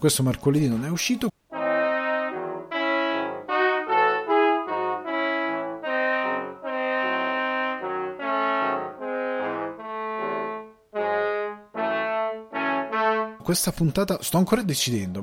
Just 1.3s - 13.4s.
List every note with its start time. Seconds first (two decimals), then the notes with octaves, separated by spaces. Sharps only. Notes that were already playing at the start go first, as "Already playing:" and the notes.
1.52 A2 E3 C4 D#4
2.31 E2 D#3 F#3
2.70 C#4 E4
3.10 G#2 D#3 F#3
3.49 D#4 F#4
3.87 A2 E3 F#4 A4
4.27 E4 G#4
4.66 G#2 F#3 D#4 F#4
5.06 C#4 E4
5.45 A2 E3
5.84 C4 D#4
6.24 F#2 C#3 F#3
6.63 C4 D#4
7.02 A2 F#3
7.80 F#2 D#3 F#3
8.20 A3 C#4
8.59 G#2 D#3 F#3
8.99 G#3 C4
9.38 G#2 E3
9.78 A3
10.16 E2 C3 F#3
10.94 G#2 F#3 G#3
11.73 F#2 E3 A3
12.51 F#2 E3 A3 C#4
12.91 A3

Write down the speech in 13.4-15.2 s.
Questa puntata sto ancora decidendo.